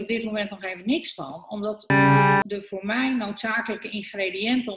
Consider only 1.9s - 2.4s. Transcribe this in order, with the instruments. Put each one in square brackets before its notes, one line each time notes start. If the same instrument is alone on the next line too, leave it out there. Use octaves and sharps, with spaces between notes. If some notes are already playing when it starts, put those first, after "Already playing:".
Already playing: [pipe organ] C#3 C#4 [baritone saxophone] G3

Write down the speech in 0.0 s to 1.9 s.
op dit moment nog even niks van. Omdat